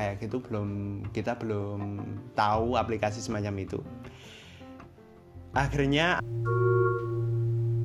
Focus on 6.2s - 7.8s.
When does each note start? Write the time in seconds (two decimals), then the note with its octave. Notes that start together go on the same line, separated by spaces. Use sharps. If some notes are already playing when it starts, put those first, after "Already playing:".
Already playing: A#2
6.46 F#4 A#4
7.01 A#2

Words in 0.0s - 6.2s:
kayak gitu belum kita belum tahu aplikasi semacam itu akhirnya